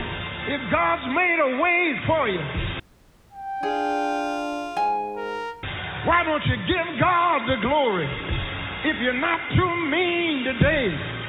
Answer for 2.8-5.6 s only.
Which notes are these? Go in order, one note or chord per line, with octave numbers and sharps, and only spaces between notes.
G5
D4 F4 G#4
G#2 G#5
A#4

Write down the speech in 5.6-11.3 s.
why don't you give God the glory? If you're not too mean today,